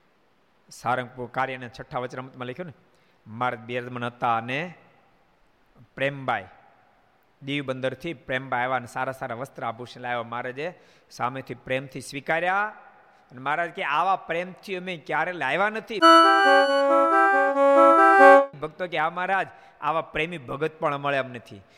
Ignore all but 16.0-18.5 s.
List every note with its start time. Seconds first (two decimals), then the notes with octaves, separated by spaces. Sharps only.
16.02 E4 F#6
16.24 G4
16.45 C#4
16.68 C#4
16.89 E4
17.11 G4
17.33 C#4
17.54 C#4
17.76 E4
17.98 G4
18.20 C#4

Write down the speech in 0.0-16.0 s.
સારંગપુર કાર્યને છઠ્ઠા વચરામતમાં લખ્યું ને? મારા બેરદમન હતા અને પ્રેમબાઈ. દીવ બંદરથી પ્રેમબાઈ આવ્યા અને સારા સારા વસ્ત્ર આભૂષણ લાવ્યા. મહારાજે સામેથી પ્રેમથી સ્વીકાર્યા. અને મહારાજ કે, આવા પ્રેમથી અમે ક્યારે લાવ્યા નથી?